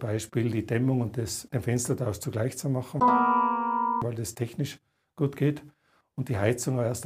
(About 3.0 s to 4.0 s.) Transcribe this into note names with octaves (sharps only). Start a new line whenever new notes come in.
B3
A#3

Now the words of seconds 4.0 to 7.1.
weil das technisch gut geht. Und die Heizung erst